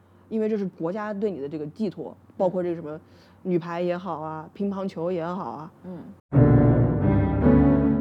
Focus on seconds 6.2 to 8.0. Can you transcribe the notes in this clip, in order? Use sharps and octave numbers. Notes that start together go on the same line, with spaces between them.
A#1 E2 B2 D3
G#1 C#2 G2 G3
D2 A3 B3 C#4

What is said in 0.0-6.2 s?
因为这是国家对你的这个寄托，包括这个什么女排也好啊，乒乓球也好啊，嗯，